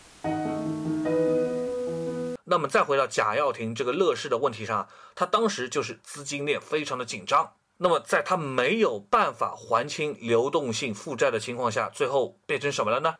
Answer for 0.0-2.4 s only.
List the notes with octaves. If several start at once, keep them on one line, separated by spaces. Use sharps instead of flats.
D#3 D#5 F#5
A3
D#3
D#3
E3 B4 D#5
B3
B3
B3
E3
B3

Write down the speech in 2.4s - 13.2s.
那么再回到贾跃亭这个乐视的问题上，他当时就是资金链非常的紧张。那么，在他没有办法还清流动性负债的情况下，最后变成什么了呢？